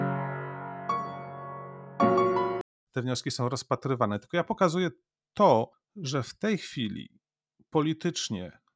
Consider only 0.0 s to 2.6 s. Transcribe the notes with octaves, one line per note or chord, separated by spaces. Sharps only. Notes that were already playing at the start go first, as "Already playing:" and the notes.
Already playing: F#1 F#2 C#3
C#6
B1 A#2 F#3 C#4 F4 C#6
C#6
B5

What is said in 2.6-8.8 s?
te wnioski są rozpatrywane. Tylko ja pokazuję to, że w tej chwili politycznie